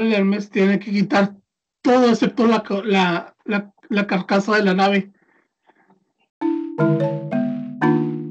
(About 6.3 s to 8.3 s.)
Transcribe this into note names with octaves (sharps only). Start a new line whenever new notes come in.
D4 E4
D3 D#3 G#3 E4
C#5 A5
G#3 B3
D#3 A#3 D4 D#4 F4 B5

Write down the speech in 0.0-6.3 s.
el Hermes, tiene que quitar todo excepto la, la, la, la carcasa de la nave.